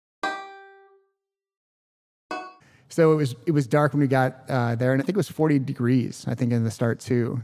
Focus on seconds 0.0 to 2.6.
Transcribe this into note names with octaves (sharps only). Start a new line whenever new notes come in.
G4
F#4